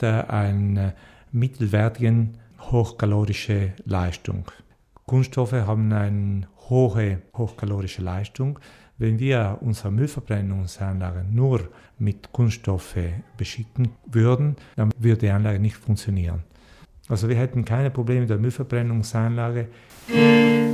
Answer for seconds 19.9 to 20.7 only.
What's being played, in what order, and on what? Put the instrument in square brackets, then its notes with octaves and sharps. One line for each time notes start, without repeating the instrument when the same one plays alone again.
[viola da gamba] D3 A#3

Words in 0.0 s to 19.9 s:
äh, eine mittelwertige hochkalorische Leistung. Kunststoffe haben eine hohe hochkalorische Leistung. Wenn wir unsere Müllverbrennungsanlage nur mit Kunststoffe beschicken würden, dann würde die Anlage nicht funktionieren. Also wir hätten keine Probleme mit der Müllverbrennungsanlage,